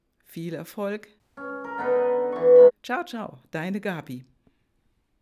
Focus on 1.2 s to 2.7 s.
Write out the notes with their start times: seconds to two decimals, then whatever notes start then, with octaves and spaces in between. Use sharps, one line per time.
1.37 C#4
1.64 A#4
1.78 D3 B3 D#4 B4
2.32 E3 C#6
2.56 C3 G#3 B5